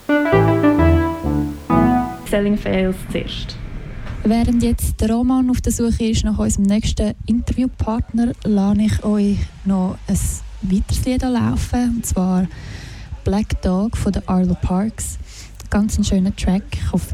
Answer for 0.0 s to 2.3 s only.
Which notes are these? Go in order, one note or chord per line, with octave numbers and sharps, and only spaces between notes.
D4
E4
A1 A2 E3 G4
E4
D4
E2 D3 E4
D2 D3
B1 A2 E3 B3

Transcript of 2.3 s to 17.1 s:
Selling Fails zuerst. Während jetzt der Roman auf der Suche ist nach unserem nächsten Interviewpartner, lasse ich euch noch ein weiteres Lied laufen, und zwar Black Dog von den Arlo Parks. Ganz ein schöner Track, ich hoffe,